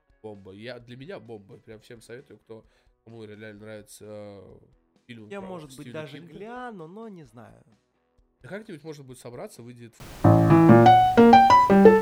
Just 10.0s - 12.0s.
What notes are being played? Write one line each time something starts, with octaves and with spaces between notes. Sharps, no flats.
A1
E3
A#2
F#5
A#3
G5
B5
G3
A4